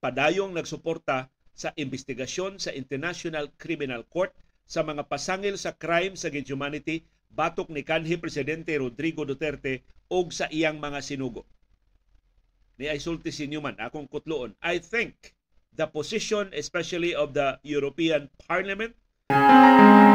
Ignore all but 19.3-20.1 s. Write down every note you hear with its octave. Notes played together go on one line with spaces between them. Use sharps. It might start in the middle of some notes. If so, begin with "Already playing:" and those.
Already playing: C#3 G#5
C4
A#5
G#3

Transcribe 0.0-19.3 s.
padayong nagsuporta sa investigasyon sa International Criminal Court sa mga pasangil sa crime sa humanity batok ni kanhi presidente Rodrigo Duterte og sa iyang mga sinugo. Ni ay sulti si Newman akong kutloon. I think the position especially of the European Parliament